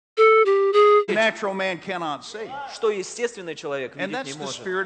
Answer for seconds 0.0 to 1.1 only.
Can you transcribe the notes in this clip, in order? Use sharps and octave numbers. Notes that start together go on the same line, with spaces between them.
A4
G4
G#4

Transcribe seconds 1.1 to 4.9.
видеть, natural man cannot see. что естественный человек And видеть that's не the может. spirit